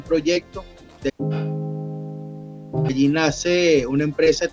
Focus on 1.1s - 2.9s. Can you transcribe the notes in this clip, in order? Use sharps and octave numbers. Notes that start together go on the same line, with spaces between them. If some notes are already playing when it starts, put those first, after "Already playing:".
D#3 G#3 C4
C3 D#3